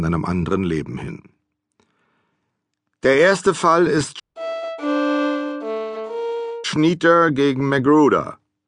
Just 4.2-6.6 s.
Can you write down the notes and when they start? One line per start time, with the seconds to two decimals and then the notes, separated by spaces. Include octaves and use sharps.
4.38 E5
4.80 D4 C5
5.62 A3
6.07 A#4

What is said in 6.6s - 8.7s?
Schnieter gegen Magruder,